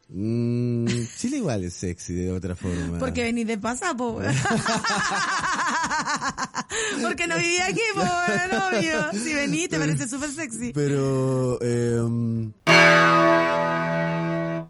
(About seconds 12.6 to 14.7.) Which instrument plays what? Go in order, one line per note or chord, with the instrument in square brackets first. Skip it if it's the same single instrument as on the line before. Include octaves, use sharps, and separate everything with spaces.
[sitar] E2 B2